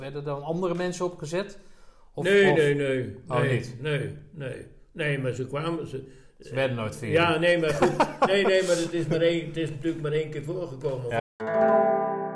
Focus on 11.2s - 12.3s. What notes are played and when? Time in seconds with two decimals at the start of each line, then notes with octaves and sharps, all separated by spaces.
11.40 A2
11.47 E3
11.54 G3
11.61 C3
11.68 G3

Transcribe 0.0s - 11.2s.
Werden er dan andere mensen opgezet? Of, nee, of- nee, nee, Oh, nee, niet? nee, nee. Nee, maar ze kwamen... Ze, Ze werden nooit vierde. Ja, nee, maar goed. Nee, nee, maar het is, maar één, het is natuurlijk maar één keer voorgekomen, Ja.